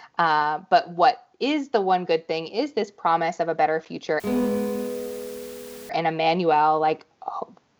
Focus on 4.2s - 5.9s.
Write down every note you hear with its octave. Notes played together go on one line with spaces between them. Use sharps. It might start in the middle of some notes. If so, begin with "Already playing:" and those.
G#3 B3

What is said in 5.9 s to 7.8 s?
and Immanuelle like oh,